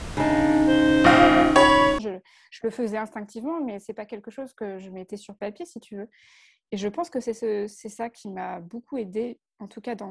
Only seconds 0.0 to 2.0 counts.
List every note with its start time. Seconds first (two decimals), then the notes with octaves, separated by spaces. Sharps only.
0.17 C#3 D4 D#4
0.67 C5
1.04 A#1 F5
1.56 C#5 B5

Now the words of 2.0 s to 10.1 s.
Je, le faisais instinctivement, mais c'est pas quelque chose que je mettais sur papier, si tu veux. Et je pense que c'est ce, ça qui m'a beaucoup aidé, en tout cas, dans,